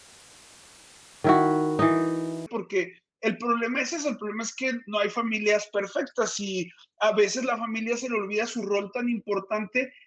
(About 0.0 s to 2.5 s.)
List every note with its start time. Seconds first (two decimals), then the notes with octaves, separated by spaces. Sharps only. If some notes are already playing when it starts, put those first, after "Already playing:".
1.24 D#3 E4 F#4
1.79 E3 D#4